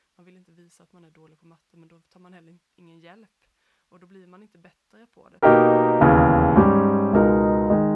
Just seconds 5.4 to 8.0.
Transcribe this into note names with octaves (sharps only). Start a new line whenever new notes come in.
B2 A#3 D#4 G4 A#4
E1 D#2 C#3 E3
G#2 G3 C#4 G4
C#2 B2 G#3 D#4 A#4
D#3 G#3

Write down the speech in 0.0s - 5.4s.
man vill inte visa att man är dålig på matte men då tar man heller in- ingen hjälp. Och då blir man inte bättre på det.